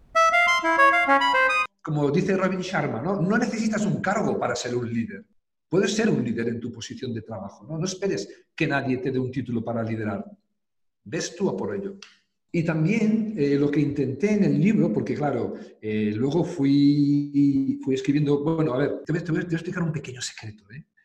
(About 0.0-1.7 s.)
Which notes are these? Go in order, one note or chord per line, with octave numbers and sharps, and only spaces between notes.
E5
F5
C6
E4
C#5
F5
C#4
B5
C5
D#6